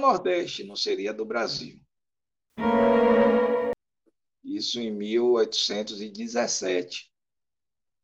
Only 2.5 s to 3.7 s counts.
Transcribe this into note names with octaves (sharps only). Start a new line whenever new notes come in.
A3 A#3 C#4 A#4 B4